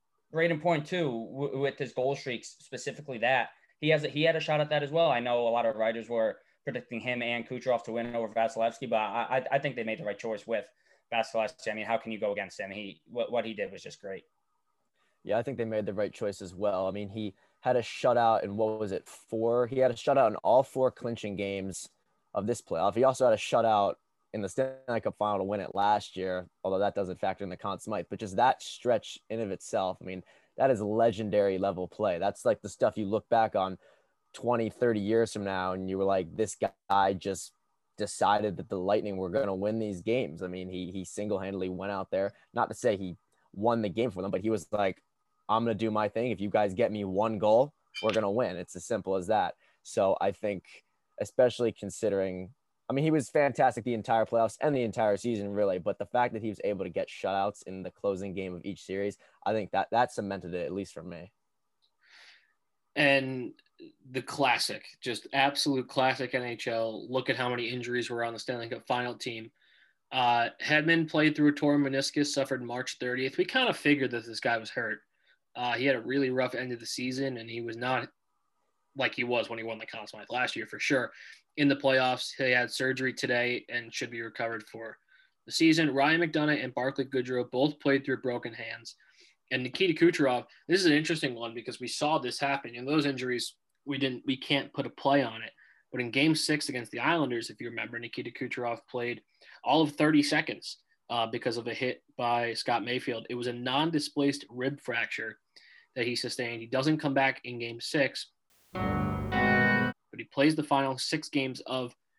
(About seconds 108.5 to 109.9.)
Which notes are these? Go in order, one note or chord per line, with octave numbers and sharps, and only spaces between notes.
G1 D2 G2 F#3
G2 B2 D#3 G#3 B3 C4 F#4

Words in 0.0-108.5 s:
Brayden Point too, w- with his goal streaks, specifically that he has a, he had a shot at that as well. I know a lot of writers were predicting him and Kucherov to win over Vasilevskiy, but I I think they made the right choice with Vasilevskiy. I mean, how can you go against him? He what what he did was just great. Yeah, I think they made the right choice as well. I mean, he had a shutout in what was it, four? He had a shutout in all four clinching games of this playoff. He also had a shutout in the Stanley Cup final to win it last year, although that doesn't factor in the Conn Smythe. But just that stretch in of itself, I mean, that is legendary level play. That's like the stuff you look back on 20, 30 years from now, and you were like, this guy just decided that the Lightning were going to win these games. I mean, he he single handedly went out there. Not to say he won the game for them, but he was like, I'm going to do my thing. If you guys get me one goal, we're going to win. It's as simple as that. So I think, especially considering, I mean, he was fantastic the entire playoffs and the entire season, really. But the fact that he was able to get shutouts in the closing game of each series, I think that that cemented it, at least for me. And the classic, just absolute classic NHL. Look at how many injuries were on the Stanley Cup final team. Uh, Hedman played through a torn meniscus, suffered March 30th. We kind of figured that this guy was hurt. Uh, he had a really rough end of the season, and he was not like he was when he won the Conn Smythe last year for sure. In the playoffs, he had surgery today and should be recovered for the season. Ryan McDonagh and Barclay Goodrow both played through broken hands. And Nikita Kucherov, this is an interesting one because we saw this happen. In those injuries, we didn't, we can't put a play on it. But in Game Six against the Islanders, if you remember, Nikita Kucherov played all of 30 seconds uh, because of a hit by Scott Mayfield. It was a non-displaced rib fracture that he sustained. He doesn't come back in game six,